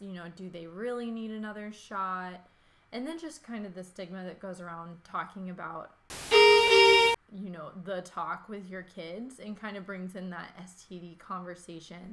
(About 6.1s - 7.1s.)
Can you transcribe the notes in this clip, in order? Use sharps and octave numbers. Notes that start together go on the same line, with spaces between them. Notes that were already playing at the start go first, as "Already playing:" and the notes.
G#4 A#4
G4 A#4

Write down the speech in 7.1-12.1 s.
you know, the talk with your kids and kind of brings in that STD conversation